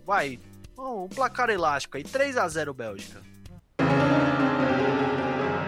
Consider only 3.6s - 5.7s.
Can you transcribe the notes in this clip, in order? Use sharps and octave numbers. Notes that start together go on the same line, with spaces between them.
F1 E2 C#3 E3 C4
C#4
D4
D#4
C#4
C4
G1 F2 C3 C#4
G4
G#4
A4
G#4
G4
G1 F#2 D#3 G#4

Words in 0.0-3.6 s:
Vai, um placar elástico aí: 3 a 0 Bélgica.